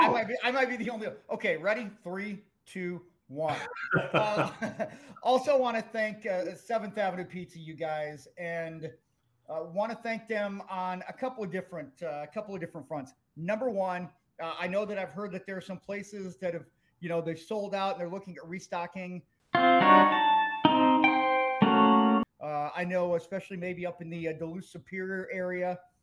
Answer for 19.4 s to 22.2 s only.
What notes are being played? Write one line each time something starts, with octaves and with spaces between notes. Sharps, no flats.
C4 F4
G3 D4 D#4 F#4 C#5
A5
C4 D#4
C5 G5
A3 A#3 C#4 F#4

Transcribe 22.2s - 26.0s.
Uh, I know, especially maybe up in the Duluth Superior area.